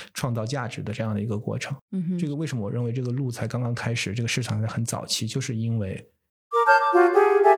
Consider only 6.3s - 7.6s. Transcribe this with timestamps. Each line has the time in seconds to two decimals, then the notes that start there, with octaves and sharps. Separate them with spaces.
6.52 A#4 D6
6.66 C#5 A5 F6 G6
6.80 D6
6.94 F4 F#4
7.13 G4 G#4 F#5
7.43 G4 A4 E5 G#5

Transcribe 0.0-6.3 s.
创造价值的这样的一个过程。嗯，这个为什么我认为这个路才刚刚开始，这个市场还很早期，就是因为